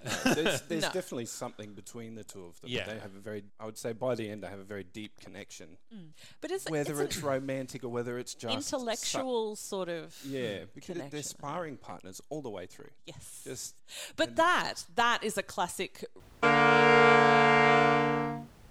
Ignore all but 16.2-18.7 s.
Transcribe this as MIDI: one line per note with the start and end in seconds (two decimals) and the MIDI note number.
16.43 18.43 50
16.43 18.43 58